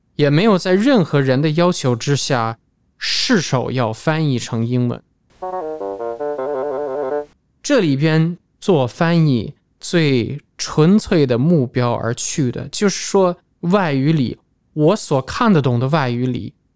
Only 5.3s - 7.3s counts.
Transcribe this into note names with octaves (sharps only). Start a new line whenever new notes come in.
F#3
F#3
D#3
G2
A#2
D3
C3
D3
C3
D3
C3
D3
C3
D3
C3
D3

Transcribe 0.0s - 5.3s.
也没有在任何人的要求之下试手要翻译成英文。